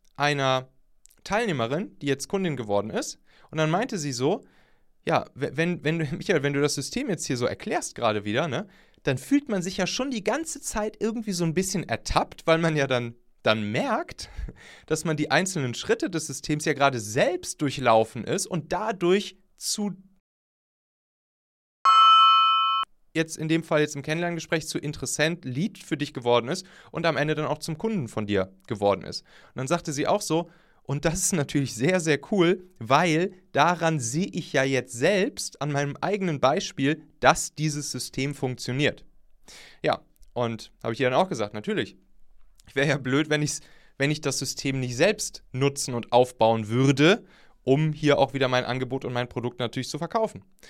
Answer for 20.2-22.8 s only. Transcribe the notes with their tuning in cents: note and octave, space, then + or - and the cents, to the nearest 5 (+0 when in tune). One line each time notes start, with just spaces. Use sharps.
C#6 -25 E6 +0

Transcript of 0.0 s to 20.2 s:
einer Teilnehmerin, die jetzt Kundin geworden ist. Und dann meinte sie so, ja, wenn, wenn, Michael, wenn du das System jetzt hier so erklärst gerade wieder, ne, dann fühlt man sich ja schon die ganze Zeit irgendwie so ein bisschen ertappt, weil man ja dann dann merkt, dass man die einzelnen Schritte des Systems ja gerade selbst durchlaufen ist und dadurch zu